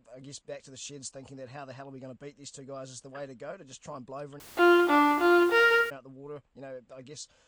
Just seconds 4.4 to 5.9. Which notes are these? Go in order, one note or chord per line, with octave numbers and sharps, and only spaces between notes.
F4
D4
F4
A#4